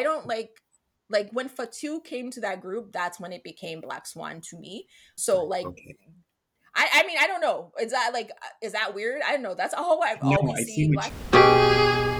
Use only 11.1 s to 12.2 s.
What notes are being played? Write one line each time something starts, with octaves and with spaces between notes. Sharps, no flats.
B2 G4 G#4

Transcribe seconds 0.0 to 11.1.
don't like like when Fatou came to that group, that's when it became Black Swan to me. So like okay. I, I mean, I don't know. Is that like, uh, is that weird? I don't know. That's all I've no, always I see what Black